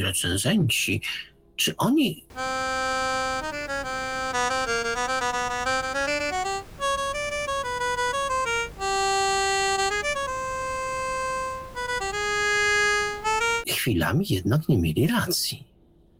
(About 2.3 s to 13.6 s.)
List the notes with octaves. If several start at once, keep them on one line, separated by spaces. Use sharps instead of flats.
C4
D#4
D4
C#4
C4
B3
C4
A#3
A#3
B3
C4
B3
B3
B3
C4
C4
C#4
D4
D4
F#4
G4
C#5
C#5
D5
D5
C#5
B4
B4
B4
C#5
C5
A#4
G4
G4
G#4
D5
C#5
C5
B4
B4
G4
G#4
A4
A#4